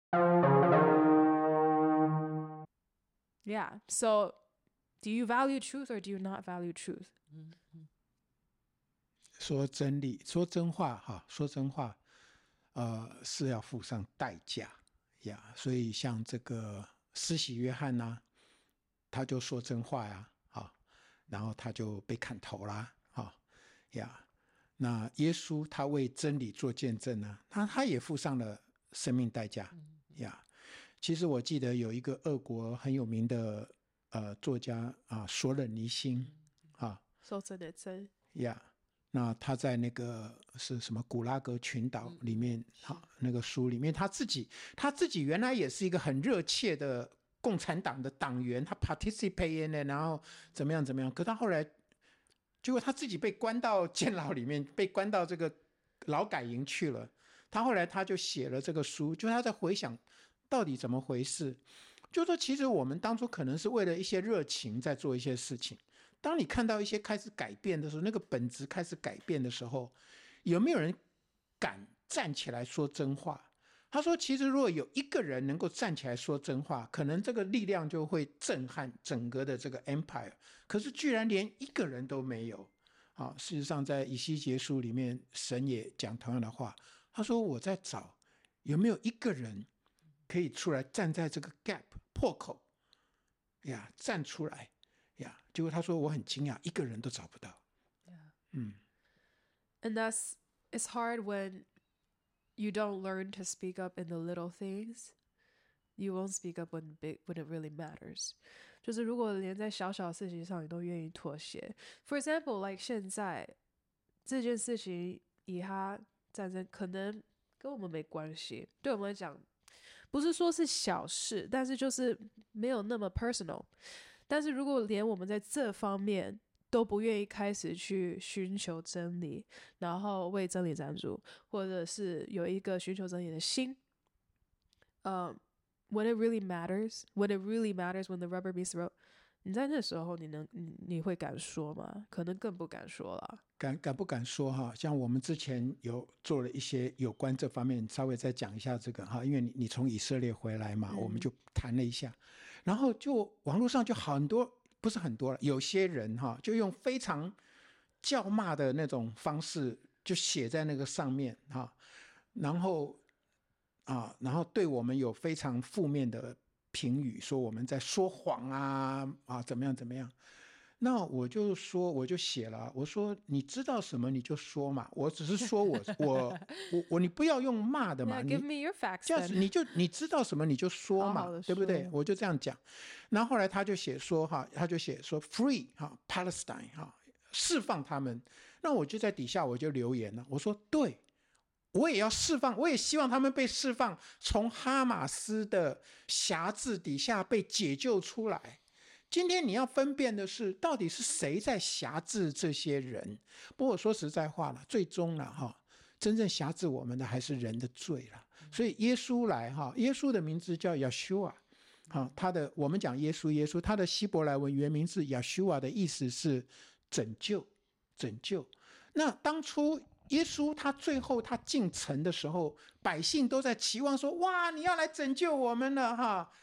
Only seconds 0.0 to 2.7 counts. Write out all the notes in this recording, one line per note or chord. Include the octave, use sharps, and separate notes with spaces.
F3
C#3
F3
D#3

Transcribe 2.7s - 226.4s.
yeah. So, do you value truth or do you not value truth？说真理，说真话，哈，说真话，呃，是要付上代价呀。所以像这个施洗约翰呐、啊，他就说真话呀。啊然后他就被砍头啦，啊呀，那耶稣他为真理做见证呢，那他也付上了生命代价呀。其实我记得有一个俄国很有名的呃作家啊，索冷尼辛啊，说真的真呀，那他在那个是什么古拉格群岛里面，哈，那个书里面他自己他自己原来也是一个很热切的。共产党的党员，他 participate in 呢，然后 怎么样怎么样？可他后来结果他自己被关到监牢里面，被关到这个劳改营去了。他后来他就写了这个书，就他在回想到底怎么回事。就说其实我们当初可能是为了一些热情在做一些事情。当你看到一些开始改变的时候，那个本质开始改变的时候，有没有人敢站起来说真话？他说：“其实如果有一个人能够站起来说真话，可能这个力量就会震撼整个的这个 empire。可是居然连一个人都没有。啊，事实上在以西结书里面，神也讲同样的话。他说：我在找有没有一个人 可以出来站在这个 gap 破口呀，站出来。结果他说我很惊讶，一个人都找不到。嗯。And thus, it's hard when you don't learn to speak up in the little things. You won't speak up when big when it really matters. 就是如果连在小小的事情上你都愿意妥协，For example, like 现在 这件事情以哈战争可能跟我们没关系，对我们来讲不是说是小事，但是就是 没有那么 personal。但是如果连我们在这方面，都不愿意开始去寻求真理，然后为真理站住，或者是有一个寻求真理的心。嗯、um，When it really matters, when it really matters, when the rubber meets the road，你在那时候你能你你会敢说吗？可能更不敢说了。敢敢不敢说哈？像我们之前有做了一些有关这方面，稍微再讲一下这个哈，因为你你从以色列回来嘛，嗯、我们就谈了一下，然后就网络上就很多。不是很多了，有些人哈就用非常叫骂的那种方式，就写在那个上面哈，然后啊，然后对我们有非常负面的评语，说我们在说谎啊啊，怎么样怎么样。那我就说，我就写了，我说你知道什么你就说嘛， 我只是说我我 我我，你不要用骂的嘛你 give me your facts，这样子你就你知道什么你就说嘛，好好说对不对？我就这样讲。然后后来他就写说哈，他就写说 free 哈 Palestine 哈，释放他们。那我就在底下我就留言了，我说对，我也要释放，我也希望他们被释放，从哈马斯的辖制底下被解救出来。今天你要分辨的是，到底是谁在辖制这些人？不过说实在话了，最终了哈，真正辖制我们的还是人的罪了。所以耶稣来哈，耶稣的名字叫 Yeshua，哈，他的我们讲耶稣，耶稣他的希伯来文原名是 Yeshua 的意思是 拯救，拯救。那当初耶稣他最后他进城的时候，百姓都在期望说：哇，你要来拯救我们了哈。